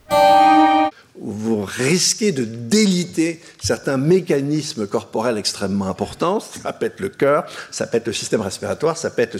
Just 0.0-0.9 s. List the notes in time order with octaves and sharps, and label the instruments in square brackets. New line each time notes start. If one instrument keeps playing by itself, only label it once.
[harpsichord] D4 [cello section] D#4 [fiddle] G5